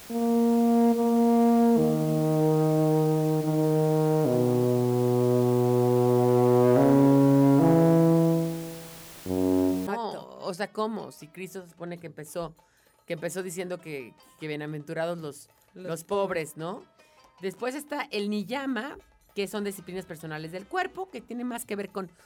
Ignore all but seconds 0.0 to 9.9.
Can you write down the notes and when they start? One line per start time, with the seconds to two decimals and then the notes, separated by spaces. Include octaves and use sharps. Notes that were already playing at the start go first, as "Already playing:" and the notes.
0.11 A#3
0.95 A#3
1.77 D#3
3.44 D#3
4.27 B2
6.76 C#3
7.59 E3
9.26 F#2